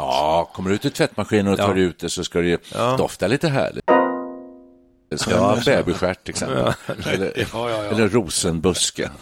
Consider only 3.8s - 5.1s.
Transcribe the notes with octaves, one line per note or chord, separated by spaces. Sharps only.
C4 F4 A#4 B4 D#5 A#5